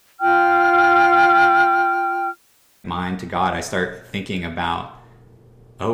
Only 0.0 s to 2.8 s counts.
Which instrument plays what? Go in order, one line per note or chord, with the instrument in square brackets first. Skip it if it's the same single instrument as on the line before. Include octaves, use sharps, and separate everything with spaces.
[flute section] F4 G5 F6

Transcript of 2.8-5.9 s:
mind to God, I start thinking about, oh